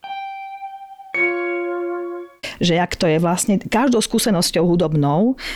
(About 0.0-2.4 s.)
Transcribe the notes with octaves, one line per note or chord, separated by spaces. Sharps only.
G5
F4 C#5 C#7